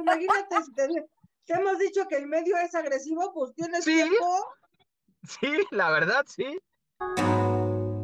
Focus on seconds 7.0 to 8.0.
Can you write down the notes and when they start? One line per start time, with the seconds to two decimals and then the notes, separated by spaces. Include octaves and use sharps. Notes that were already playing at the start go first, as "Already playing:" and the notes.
Already playing: F#4 G#4
7.17 G#2 F#3 B3